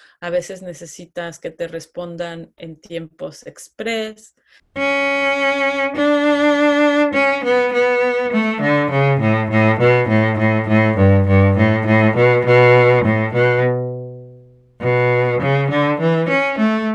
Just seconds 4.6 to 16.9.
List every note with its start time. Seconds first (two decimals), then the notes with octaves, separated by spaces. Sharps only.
4.77 C#4
5.95 D4
7.13 C#4
7.44 B3
7.72 B3
8.32 A3
8.61 D3
8.91 C#3
9.20 A2
9.50 A2
9.79 B2
10.08 A2
10.38 A2
10.67 A2
10.97 G2
11.27 G2
11.57 A2
11.86 A2
12.16 B2
12.45 B2
13.04 A2
13.33 B2
14.81 B2
15.40 C#3
15.70 D3
16.00 E3
16.28 C#4
16.58 A3